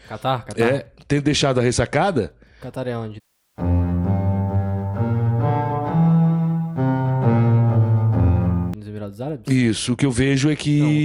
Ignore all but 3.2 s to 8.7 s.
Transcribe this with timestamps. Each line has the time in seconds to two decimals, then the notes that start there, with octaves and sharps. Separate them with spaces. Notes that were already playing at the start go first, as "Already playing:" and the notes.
3.58 F2
4.04 G2
4.49 G2
4.94 A#2
5.40 D3
5.85 E3
6.76 C3
7.22 A#2
7.67 A2
8.12 F2